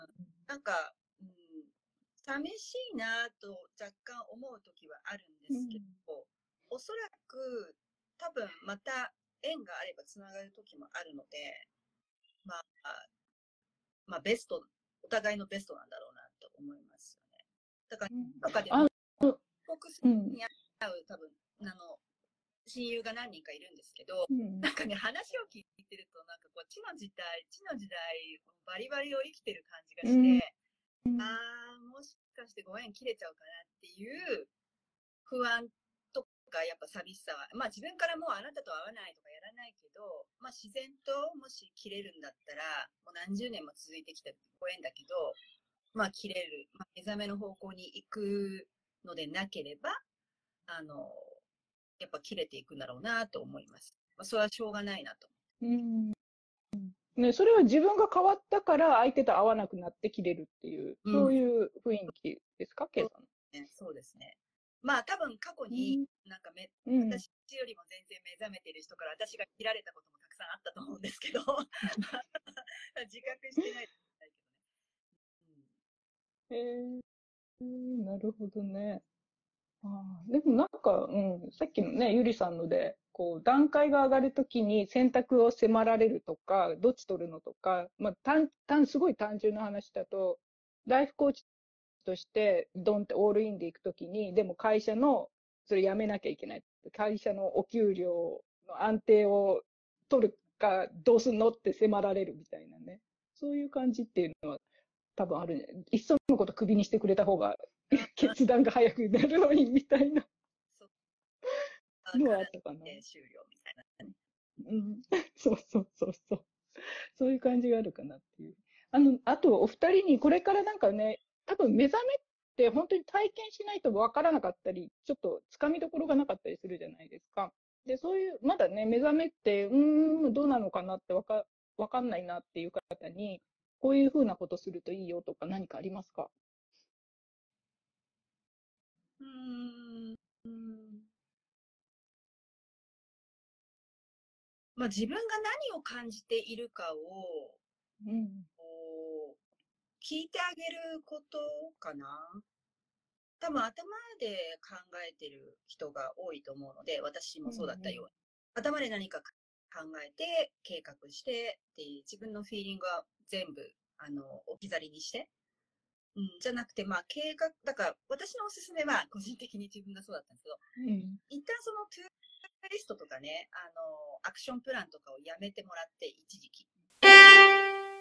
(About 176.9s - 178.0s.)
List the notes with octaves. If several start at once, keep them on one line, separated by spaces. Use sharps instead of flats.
G4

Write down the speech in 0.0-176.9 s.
なんか、うん、寂しいなと若干思う時はあるんですけど、おそらく多分また縁があればつながる時もあるので、まあ、まあベスト、お互いのベストなんだろうなと思いますよね。だから、うんとかであも、帰国するうん。に会う多分、あの、親友が何人かいるんですけど、うん。なんかね、話を聞いてると、なんかこう、地の時代、地の時代、バリバリを生きてる感じがして、うん。あー、もしかしてご縁切れちゃうかなっていう不安とか、やっぱ寂しさは、まあ自分からもうあなたと会わないとかやらないけど、まあ自然ともし切れるんだったら、もう何十年も続いてきたご縁だけど、まあ切れる、まあ、目覚めの方向に行くのでなければ、あの、やっぱ切れていくんだろうなと思います。まあそれはしょうがないなと。うん。ね、それは自分が変わったから相手と会わなくなって切れるっていう、うんそういう雰囲気ですか、ケイさん。ね、そうですね。まあ多分過去になんかめ、うん。私よりも全然目覚めてる人から私が切られたこともたくさんあったと思うんですけど、自覚してないけどね。へえー、なるほどね。あ、でもなんか、うん、さっきのね、ゆりさんので、こう、段階が上がるときに選択を迫られるとか、どっち取るのとか、まあ、単、単、すごい単純な話だと、ライフコーチとして、ドンってオールインで行くときに、でも会社の、それ辞めなきゃいけない。会社のお給料の安定を取るか、どうすんのって迫られるみたいなね。そういう感じっていうのは多分あるね。いっそのことクビにしてくれた方が決断が早くなるのにみたいなうん。のはあったかな。で終了みたいなね。うん。そうそうそうそう。そういう感じがあるかなっていう。あの、あとお二人にこれからなんかね、多分目覚めって本当に体験しないとわからなかったり、ちょっと掴みどころがなかったりするじゃないですか。で、そういう、まだね、目覚めって、うーん、どうなのかなってわか、わかんないなっていう方に、こういうふうなことするといいよとか何かありますか？うーん。うんまあ自分が何を感じているかを、うん。こう聞いてあげることかな。多分頭で考えてる人が多いと思うので、私もそうだったように。頭で何か考えて、計画してっていう自分のフィーリングは全部、あの、置き去りにして。うん、じゃなくて、まあ、計画、だから、私のおすすめは、 個人的に自分がそうだったんですけど、うん。一旦そのトゥーリストとかね、あの、アクションプランとかをやめてもらって、一時期。